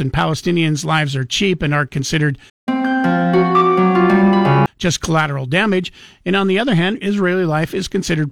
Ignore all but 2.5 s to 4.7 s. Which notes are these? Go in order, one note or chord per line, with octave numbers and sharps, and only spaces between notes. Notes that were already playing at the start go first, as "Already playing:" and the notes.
C4
G6
F3
F#4
D6
F#3
F4
G3
B5
C#3